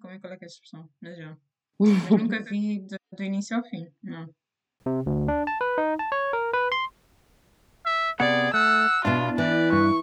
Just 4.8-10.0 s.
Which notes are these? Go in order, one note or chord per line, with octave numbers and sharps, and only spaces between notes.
C3
D2
D4
A5
B4
D#4
A5
C#5
A#4
B4
C6
E5
C3 B3 G#4 D5 F#5
A3 F#5 E6
B2 D4 E4 F4 F5
E3 B4 D5
G2 C#6